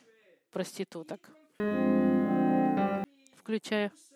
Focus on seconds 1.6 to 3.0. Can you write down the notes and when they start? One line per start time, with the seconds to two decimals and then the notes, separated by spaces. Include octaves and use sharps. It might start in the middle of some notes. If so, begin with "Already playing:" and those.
Already playing: G#3
1.68 G2 F3 C4
2.22 D2 D3 F3 C4
2.77 G3